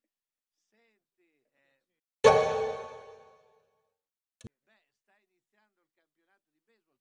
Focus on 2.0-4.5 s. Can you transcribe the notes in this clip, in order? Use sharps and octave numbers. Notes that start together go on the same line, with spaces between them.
A4 A#4 C#5 D#5 F#5 G5